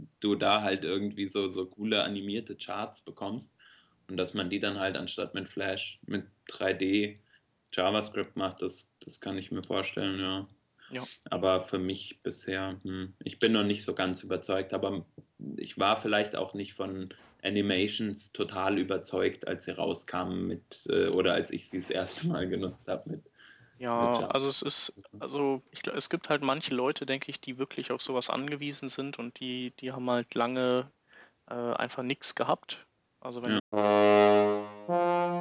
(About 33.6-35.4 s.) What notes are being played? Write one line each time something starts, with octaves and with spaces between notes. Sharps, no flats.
G#2
F3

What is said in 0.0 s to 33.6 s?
du da halt irgendwie so, so coole animierte Charts bekommst und dass man die dann halt anstatt mit Flash, mit 3D JavaScript macht, das, das kann ich mir vorstellen, ja. Ja. Aber für mich bisher, hm, ich bin noch nicht so ganz überzeugt, aber ich war vielleicht auch nicht von Animations total überzeugt, als sie rauskamen mit, äh, oder als ich sie das erste Mal genutzt habe mit. Ja, mit also es ist, also ich, es gibt halt manche Leute, denke ich, die wirklich auf sowas angewiesen sind und die, die haben halt lange äh, einfach nichts gehabt. Also wenn Ja.